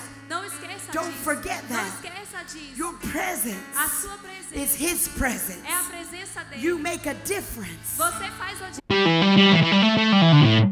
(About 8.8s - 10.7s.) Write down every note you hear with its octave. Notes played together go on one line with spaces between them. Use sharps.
G3
E3
G3
G3
E3
E3
G3
A3
A3
G3
E3
D3
A2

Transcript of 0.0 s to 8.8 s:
Deus. Não esqueça Don't disso. forget that. Your A presence sua presença is His presence. é a presença dele. You make a difference. Você faz a diferença.